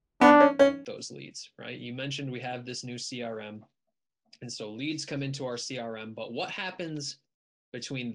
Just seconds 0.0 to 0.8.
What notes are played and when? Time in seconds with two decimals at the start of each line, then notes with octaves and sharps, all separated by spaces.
0.21 B3 D4
0.40 C#4
0.59 C#4